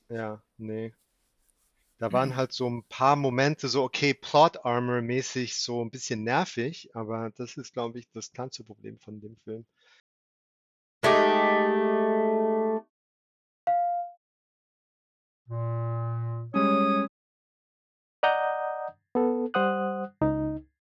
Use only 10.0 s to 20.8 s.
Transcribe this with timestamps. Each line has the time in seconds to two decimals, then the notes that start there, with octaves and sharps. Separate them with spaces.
11.03 G#3 A3 D#4 G4
13.67 F5
15.49 A#2
16.54 G3 G#3 C#4 C#5 D#6
18.23 D5 D#5 F#5 A#5 D#6 G6
19.15 B3 A4
19.54 G3 C5 F#5 D#6 F#6
20.21 C#2 D#4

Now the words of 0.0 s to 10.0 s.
ja, nee. Da waren halt so ein paar Momente, so okay, Plot Armor mäßig so ein bisschen nervig, aber das ist, glaube ich, das kleinste Problem von dem Film.